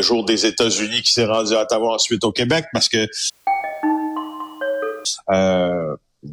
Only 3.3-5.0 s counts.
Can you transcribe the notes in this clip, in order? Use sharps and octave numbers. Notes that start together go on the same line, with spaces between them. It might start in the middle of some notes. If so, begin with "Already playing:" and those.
G5
D#5
D#4
C6
C6
C#5
A4